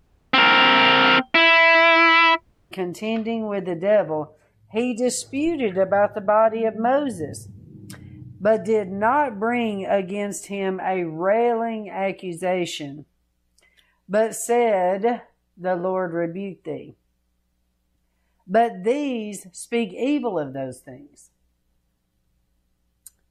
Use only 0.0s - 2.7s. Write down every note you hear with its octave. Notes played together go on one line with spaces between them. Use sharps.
C4 A#4
E4